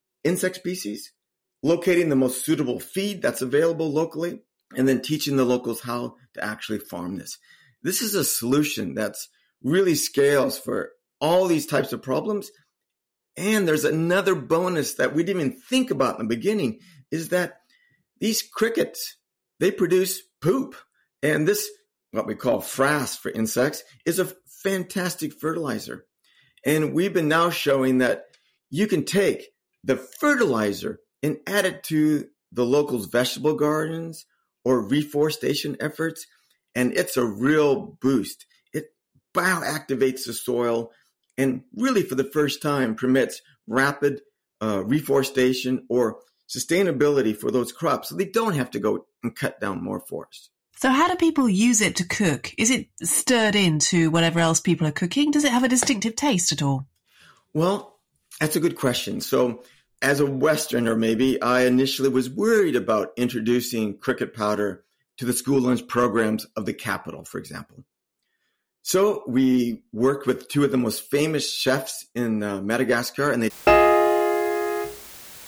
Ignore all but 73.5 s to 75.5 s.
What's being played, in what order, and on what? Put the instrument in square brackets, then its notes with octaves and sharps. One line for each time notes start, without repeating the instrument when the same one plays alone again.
[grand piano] F4 G#4 D#5 E7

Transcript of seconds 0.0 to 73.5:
insect species, locating the most suitable feed that's available locally, and then teaching the locals how to actually farm this. This is a solution that's really scales for all these types of problems. And there's another bonus that we didn't even think about in the beginning is that these crickets, they produce poop. And this, what we call frass for insects, is a fantastic fertilizer. And we've been now showing that you can take the fertilizer and add it to the locals' vegetable gardens or reforestation efforts, and it's a real boost. It bioactivates the soil and really for the first time permits rapid uh, reforestation or sustainability for those crops so they don't have to go and cut down more forest. So how do people use it to cook? Is it stirred into whatever else people are cooking? Does it have a distinctive taste at all? Well, that's a good question. So as a Westerner, maybe I initially was worried about introducing cricket powder to the school lunch programs of the capital, for example. So we worked with two of the most famous chefs in uh, Madagascar and they